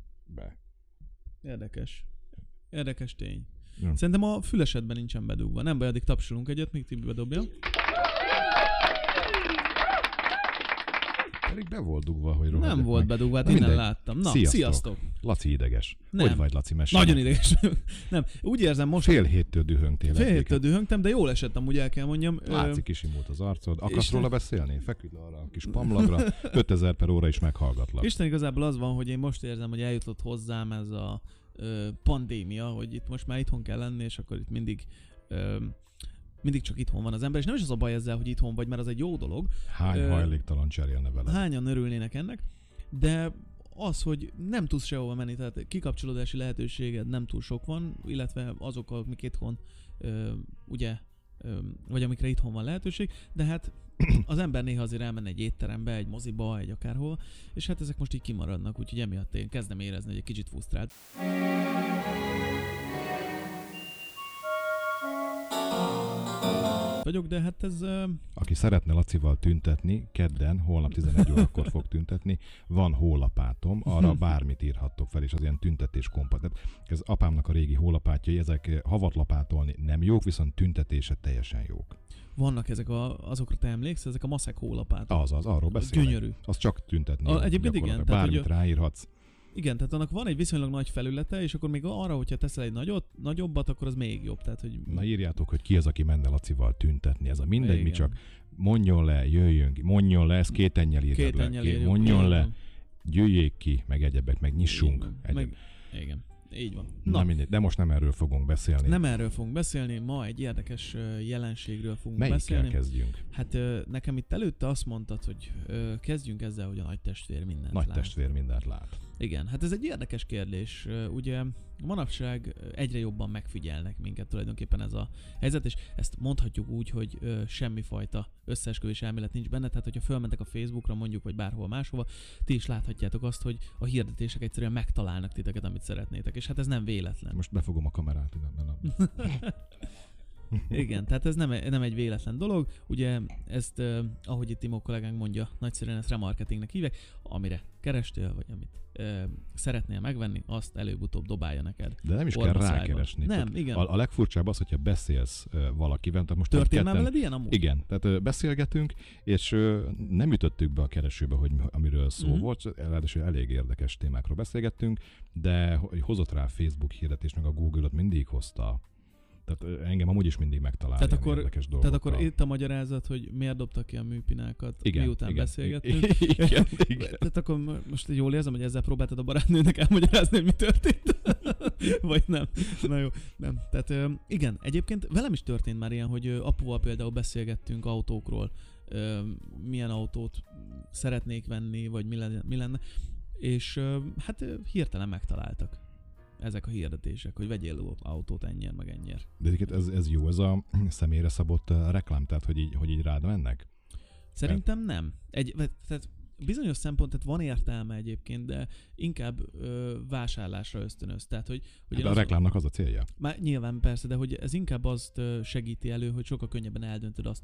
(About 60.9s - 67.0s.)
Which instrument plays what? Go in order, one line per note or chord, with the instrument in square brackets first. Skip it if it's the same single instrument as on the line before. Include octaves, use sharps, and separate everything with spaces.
[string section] F#3 A#3 C#4 G4 D#5
C#2 F#2 G#4 B4 B6
D3 D#3 F3 G3 D#4 F#4
[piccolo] F7
C#6
[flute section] D#5 F6 [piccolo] C#6
[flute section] C#4 E5
[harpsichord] C#4 E4 F#4 A4 C#5 D5
C#3 F3 F#3 A#3
A#2
F4 G4
B1 F#2 A2 F#3 D6 D#6
A3 C4 F4